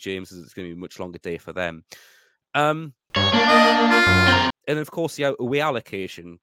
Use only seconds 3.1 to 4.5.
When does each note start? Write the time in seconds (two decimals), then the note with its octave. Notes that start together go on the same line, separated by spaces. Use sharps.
3.16 G2 C#5
3.33 A#3 D4
3.48 D#5
3.90 F4
4.06 F#2
4.28 C4 A#5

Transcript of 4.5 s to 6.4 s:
and of course, the away allocation,